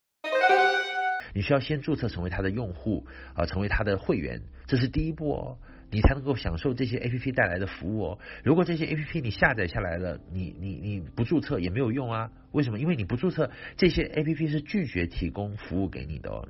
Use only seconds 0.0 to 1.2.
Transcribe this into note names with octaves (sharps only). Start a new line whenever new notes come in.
D#5
C5
F#5
G4
F#5